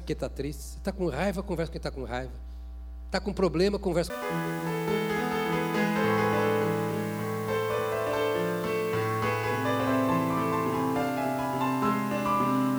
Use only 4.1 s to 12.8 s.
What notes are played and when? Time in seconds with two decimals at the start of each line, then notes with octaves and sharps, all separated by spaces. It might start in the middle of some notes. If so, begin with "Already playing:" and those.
Already playing: B3 B4 D5
4.22 G#4 B4
4.30 E3
4.45 G#4
4.59 E3
4.66 A4
4.87 G#3 A4
5.09 G#4
5.16 B3
5.31 A4
5.46 E3
5.52 G#4 B4
5.74 G#3 G#4 B4
5.95 A4 C5
6.04 A2
6.17 G#4 B4
6.33 D4 B4
6.39 A4
6.61 E3 G#4 B4
6.91 G#3
7.19 A2
7.48 A3 A4 C5
7.70 B4 D5
7.77 A2
7.92 C5 E5
8.06 D4
8.13 A4 C5
8.35 F3
8.64 A3
8.93 A2
9.22 A3 G#4 B4
9.43 G#4 B4
9.51 C3
9.65 B4 D5
9.80 C4
9.87 C5 E5
10.08 E3 A5 C6
10.30 B5 D6
10.37 A3
10.52 A5 C6
10.66 C3
10.74 G#5 B5
10.95 D4 F5 A5
11.17 E5 G#5
11.25 C3
11.38 G#5 B5
11.53 C3
11.61 A5 C6
11.82 G#3 C6 E6
12.11 D4
12.25 B5 D6
12.40 C3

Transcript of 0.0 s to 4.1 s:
com quem está triste. Você está com raiva, conversa com quem está com raiva. Está com problema, conversa